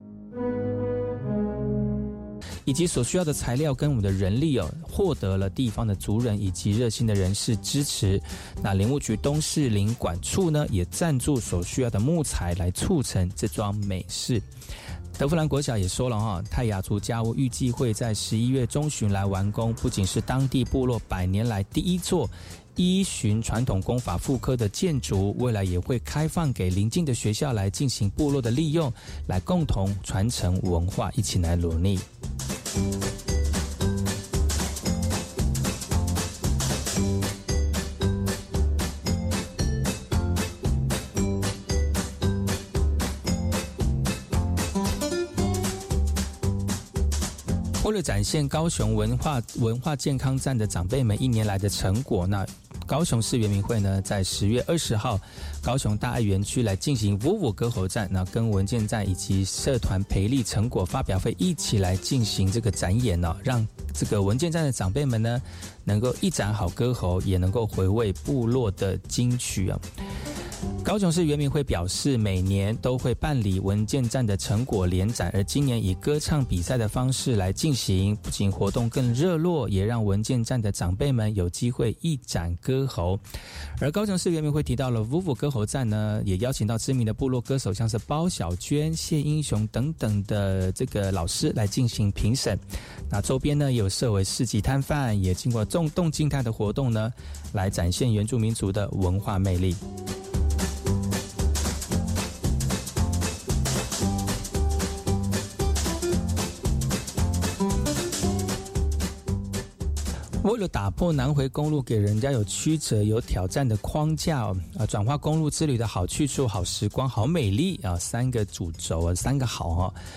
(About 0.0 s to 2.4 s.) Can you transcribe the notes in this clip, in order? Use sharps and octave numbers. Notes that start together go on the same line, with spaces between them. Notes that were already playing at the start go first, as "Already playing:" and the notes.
Already playing: G#1 G#2
G#1 G#2 B3
B3
C2 C3 G#3
G#3
B1 B2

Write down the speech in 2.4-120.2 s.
以及所需要的材料跟我们的人力哦，获得了地方的族人以及热心的人士支持。那林务局东市林管处呢，也赞助所需要的木材来促成这桩美事。德弗兰国小也说了哈，泰雅族家屋预计会在十一月中旬来完工，不仅是当地部落百年来第一座依循传统功法复刻的建筑，未来也会开放给邻近的学校来进行部落的利用，来共同传承文化，一起来努力。为了展现高雄文化文化健康站的长辈们一年来的成果，那高雄市原民会呢，在十月二十号，高雄大爱园区来进行五五歌喉战，那跟文件站以及社团培力成果发表会一起来进行这个展演呢，让这个文件站的长辈们呢，能够一展好歌喉，也能够回味部落的金曲啊。高雄市原民会表示，每年都会办理文件站的成果联展，而今年以歌唱比赛的方式来进行，不仅活动更热络，也让文件站的长辈们有机会一展歌喉。而高雄市原民会提到了 VUVU 歌喉站呢，也邀请到知名的部落歌手，像是包小娟、谢英雄等等的这个老师来进行评审。那周边呢有设为市集摊贩，也经过重动静态的活动呢，来展现原住民族的文化魅力。为了打破南回公路给人家有曲折、有挑战的框架啊，转化公路之旅的好去处、好时光、好美丽啊，三个主轴啊，三个好哈。